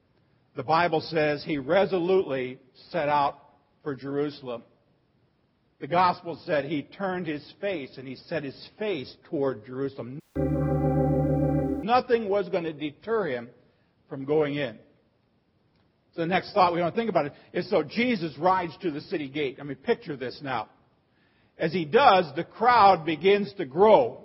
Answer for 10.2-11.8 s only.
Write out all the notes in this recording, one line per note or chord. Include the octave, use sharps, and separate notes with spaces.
D2 D#3 C4 C#4 G4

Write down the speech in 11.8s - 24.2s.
Nothing was going to deter him from going in. So the next thought we want to think about it is so Jesus rides to the city gate. I mean, picture this now. As he does, the crowd begins to grow.